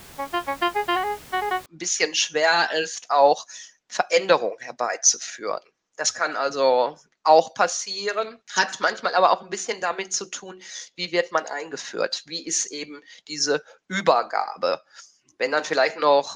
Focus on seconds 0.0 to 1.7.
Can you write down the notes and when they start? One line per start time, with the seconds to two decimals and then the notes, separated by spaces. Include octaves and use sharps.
0.19 C#4
0.33 F4
0.47 C#4
0.62 F4
0.75 G#4
0.88 F4
0.96 F#4
1.04 G#4
1.32 F#4
1.42 G#4
1.51 F#4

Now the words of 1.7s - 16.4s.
bisschen schwer ist, auch Veränderung herbeizuführen. Das kann also auch passieren, hat manchmal aber auch ein bisschen damit zu tun, wie wird man eingeführt, wie ist eben diese Übergabe. Wenn dann vielleicht noch